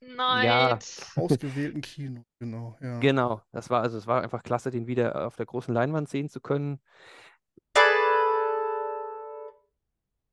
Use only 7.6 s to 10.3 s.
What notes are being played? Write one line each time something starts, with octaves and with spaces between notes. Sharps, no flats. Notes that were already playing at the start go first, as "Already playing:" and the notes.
G#4 A4 B4 D5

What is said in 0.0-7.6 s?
Neid. Ja. Ausgewählten Kino, genau. Ja. Genau, das war also es war einfach klasse, den wieder auf der großen Leinwand sehen zu können.